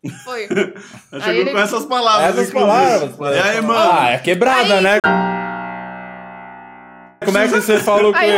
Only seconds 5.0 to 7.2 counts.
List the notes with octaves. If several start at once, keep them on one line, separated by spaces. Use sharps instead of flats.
B1 G4 A#5 F6 G6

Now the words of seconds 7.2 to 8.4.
Como é que você falou com Aí, ele?